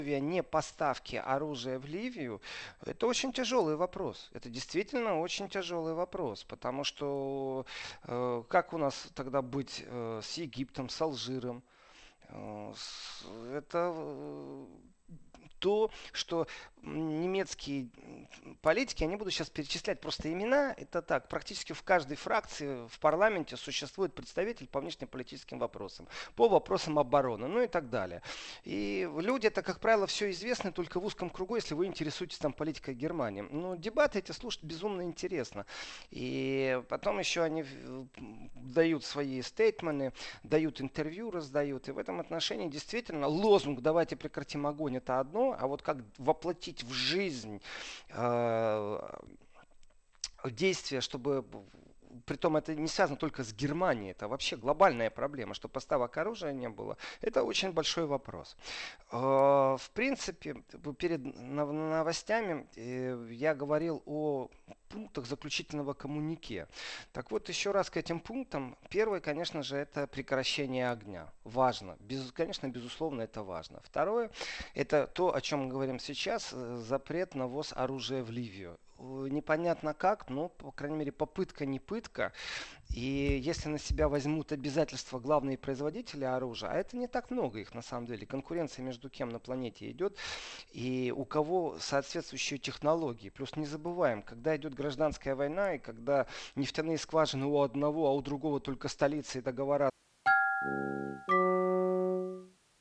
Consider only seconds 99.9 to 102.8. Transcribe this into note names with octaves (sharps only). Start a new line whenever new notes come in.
G5 F6 G#6
C#2
F#3 D6 B6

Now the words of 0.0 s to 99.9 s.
условия не поставки оружия в Ливию, это очень тяжелый вопрос. Это действительно очень тяжелый вопрос, потому что э, как у нас тогда быть э, с Египтом, с Алжиром? Э, это э, то, что немецкие политики, я не буду сейчас перечислять просто имена, это так, практически в каждой фракции в парламенте существует представитель по внешнеполитическим вопросам, по вопросам обороны, ну и так далее. И люди, это, как правило, все известны только в узком кругу, если вы интересуетесь там политикой Германии. Но дебаты эти слушать безумно интересно. И потом еще они дают свои стейтмены, дают интервью, раздают. И в этом отношении действительно лозунг «давайте прекратим огонь» это одно, а вот как воплотить в жизнь э, действия, чтобы притом это не связано только с Германией, это вообще глобальная проблема, что поставок оружия не было. Это очень большой вопрос. Э, в принципе, перед новостями э, я говорил о пунктах заключительного коммунике. Так вот, еще раз к этим пунктам. Первый, конечно же, это прекращение огня. Важно. Без, конечно, безусловно, это важно. Второе, это то, о чем мы говорим сейчас, э, запрет на ввоз оружия в Ливию непонятно как, но, по крайней мере, попытка не пытка. И если на себя возьмут обязательства главные производители оружия, а это не так много их на самом деле, конкуренция между кем на планете идет, и у кого соответствующие технологии. Плюс не забываем, когда идет гражданская война, и когда нефтяные скважины у одного, а у другого только столица и договора